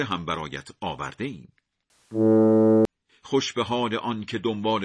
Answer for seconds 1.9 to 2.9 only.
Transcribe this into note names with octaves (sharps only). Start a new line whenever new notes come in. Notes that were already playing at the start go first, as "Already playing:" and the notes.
A2